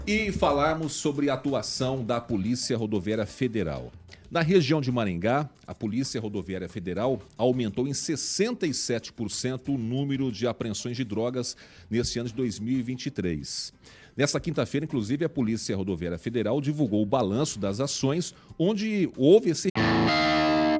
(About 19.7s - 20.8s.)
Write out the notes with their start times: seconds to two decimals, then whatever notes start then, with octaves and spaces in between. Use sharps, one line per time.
19.77 E2 A2
20.08 D#4 F5